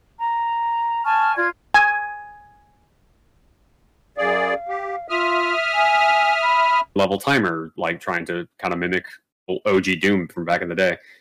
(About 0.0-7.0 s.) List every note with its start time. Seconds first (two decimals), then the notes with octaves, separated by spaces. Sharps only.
0.18 A#5
1.03 G#5 A5 C#6 F6
1.36 F4 D5 G#6
1.74 G#5
4.18 F#2 G#4 D5 F5
4.69 G4
5.09 F4 E5 D#6 F6
5.74 G#5
6.42 B5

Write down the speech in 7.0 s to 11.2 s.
level timer, like trying to kind of mimic OG Doom from back in the day.